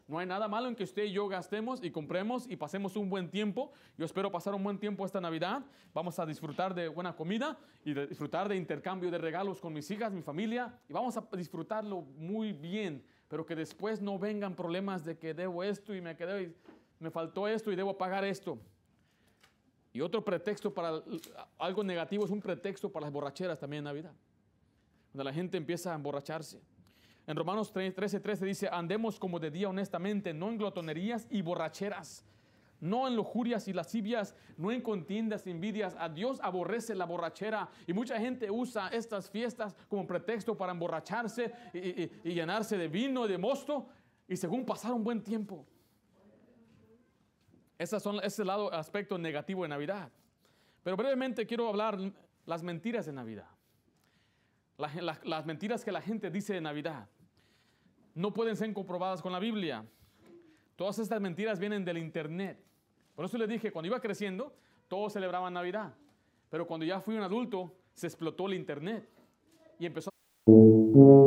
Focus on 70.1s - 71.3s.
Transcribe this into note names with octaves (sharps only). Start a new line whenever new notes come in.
A2
C#3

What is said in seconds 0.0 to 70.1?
no hay nada malo en que usted y yo gastemos y compremos y pasemos un buen tiempo. Yo espero pasar un buen tiempo esta Navidad. Vamos a disfrutar de buena comida y de disfrutar de intercambio de regalos con mis hijas, mi familia y vamos a disfrutarlo muy bien. Pero que después no vengan problemas de que debo esto y me quedé, me faltó esto y debo pagar esto. Y otro pretexto para algo negativo es un pretexto para las borracheras también en Navidad la gente empieza a emborracharse. En Romanos 13, 13 dice, andemos como de día honestamente, no en glotonerías y borracheras, no en lujurias y lascivias, no en contiendas y envidias. A Dios aborrece la borrachera y mucha gente usa estas fiestas como pretexto para emborracharse y, llenarse de vino de mosto y según pasar un buen tiempo. Esas son, ese es el lado, aspecto negativo de Navidad. Pero brevemente quiero hablar las mentiras de Navidad. Las mentiras que la gente dice de Navidad no pueden ser comprobadas con la Biblia. Todas estas mentiras vienen del Internet. Por eso les dije, cuando iba creciendo, todos celebraban Navidad. Pero cuando ya fui un adulto, se explotó el Internet y empezó